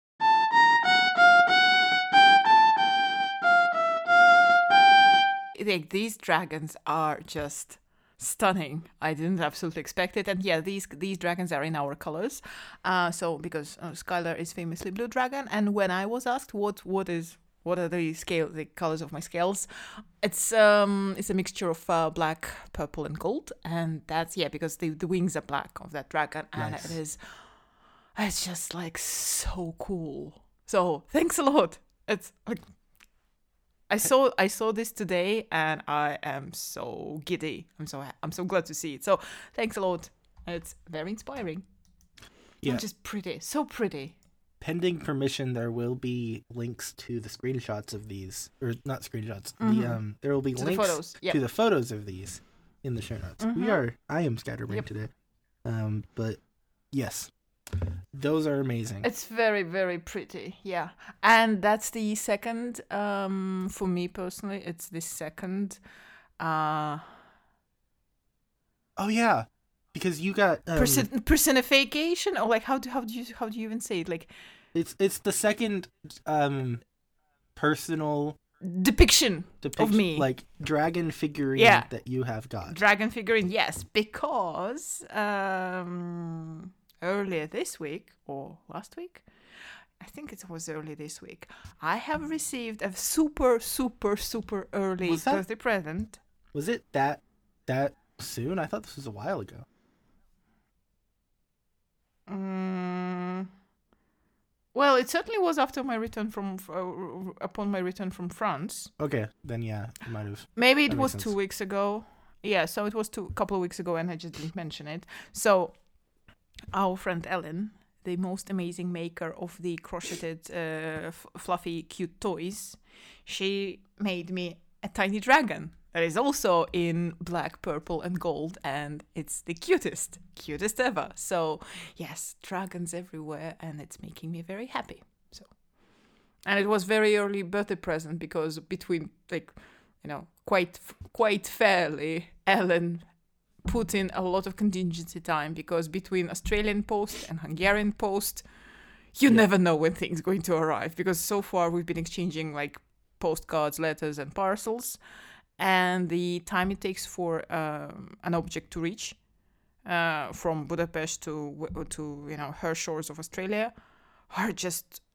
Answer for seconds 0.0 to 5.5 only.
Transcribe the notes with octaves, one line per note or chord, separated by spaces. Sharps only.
A5
A#5
F#5
F5
F#5
G5
A5
G5
F5
E5
F5
G5